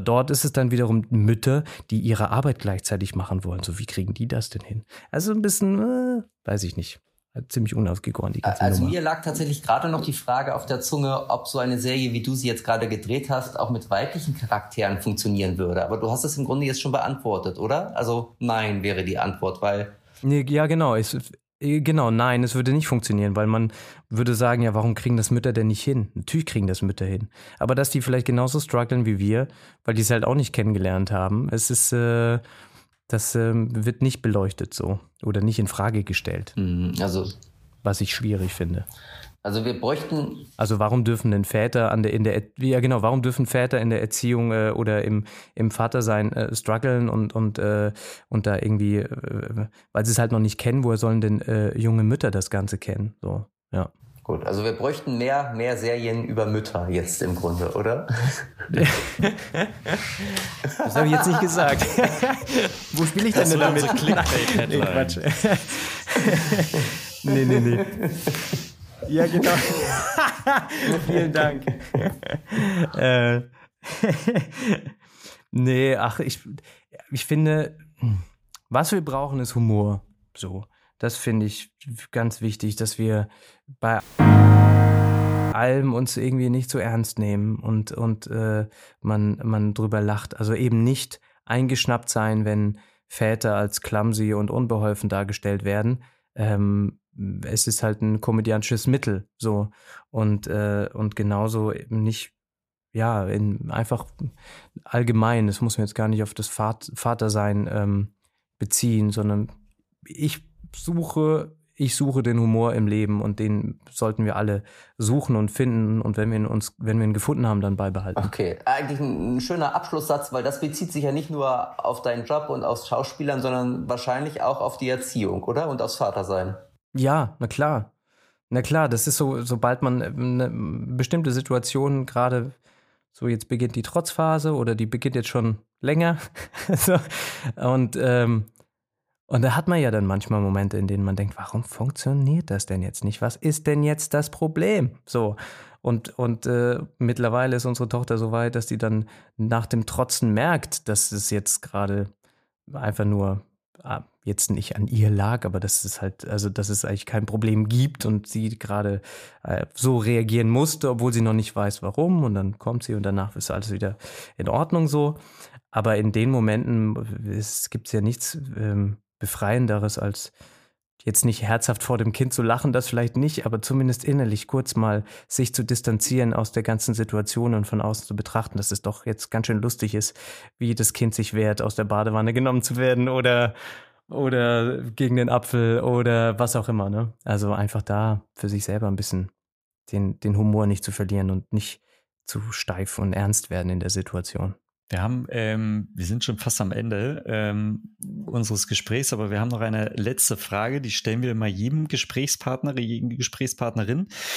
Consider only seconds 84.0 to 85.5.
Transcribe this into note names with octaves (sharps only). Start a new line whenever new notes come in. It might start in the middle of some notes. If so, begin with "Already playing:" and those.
G#1 G#2 D#3 A#3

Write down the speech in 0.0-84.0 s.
dort ist es dann wiederum Mütter, die ihre Arbeit gleichzeitig machen wollen. So, wie kriegen die das denn hin? Also ein bisschen, äh, weiß ich nicht ziemlich unausgegoren, die ganze Also Nummer. mir lag tatsächlich gerade noch die Frage auf der Zunge, ob so eine Serie, wie du sie jetzt gerade gedreht hast, auch mit weiblichen Charakteren funktionieren würde. Aber du hast es im Grunde jetzt schon beantwortet, oder? Also nein wäre die Antwort, weil... Ja, genau. Es, äh, genau, nein, es würde nicht funktionieren, weil man würde sagen, ja, warum kriegen das Mütter denn nicht hin? Natürlich kriegen das Mütter hin. Aber dass die vielleicht genauso strugglen wie wir, weil die es halt auch nicht kennengelernt haben, es ist... Äh, das ähm, wird nicht beleuchtet so oder nicht in Frage gestellt. Mhm, also. Was ich schwierig finde. Also wir bräuchten. Also warum dürfen denn Väter an der in der ja genau warum dürfen Väter in der Erziehung äh, oder im im Vatersein äh, strugglen und und äh, und da irgendwie äh, weil sie es halt noch nicht kennen woher sollen denn äh, junge Mütter das Ganze kennen so ja Gut, also wir bräuchten mehr, mehr Serien über Mütter jetzt im Grunde, oder? das habe ich jetzt nicht gesagt. Wo spiele ich denn, denn damit? Nee, Quatsch. nee, nee, nee. Ja, genau. Vielen Dank. äh, nee, ach, ich, ich finde, was wir brauchen, ist Humor. So. Das finde ich ganz wichtig, dass wir bei